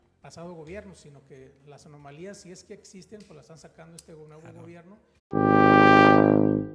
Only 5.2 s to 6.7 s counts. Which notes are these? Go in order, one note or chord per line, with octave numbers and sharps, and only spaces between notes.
G#1 G4